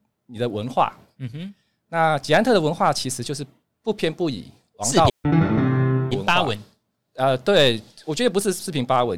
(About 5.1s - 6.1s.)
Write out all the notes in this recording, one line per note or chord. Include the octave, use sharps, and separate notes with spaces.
D3
E3
G2
A2
C3